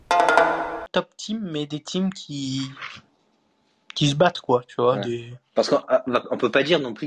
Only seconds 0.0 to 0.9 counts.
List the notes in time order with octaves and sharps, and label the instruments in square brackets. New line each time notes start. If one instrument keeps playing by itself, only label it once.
[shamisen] F3
E3
D#3
E3